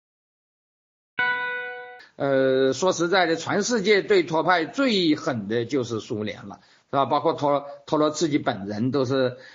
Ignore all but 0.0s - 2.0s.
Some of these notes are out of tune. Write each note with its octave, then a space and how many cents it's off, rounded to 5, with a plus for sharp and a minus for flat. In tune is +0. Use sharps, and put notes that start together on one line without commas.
B4 +0 F#5 +0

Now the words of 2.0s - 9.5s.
呃说实在的，全世界对托派最狠的就是苏联了，是吧？包括托托洛茨基本人都是